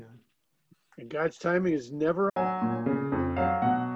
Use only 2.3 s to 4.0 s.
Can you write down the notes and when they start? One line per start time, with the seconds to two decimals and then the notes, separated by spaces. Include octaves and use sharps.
2.36 F#3 G#5
2.62 A#2
2.86 C#3
3.12 F2
3.37 F#3 F5
3.62 B2 F#5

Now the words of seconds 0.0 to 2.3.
on. And God's timing is never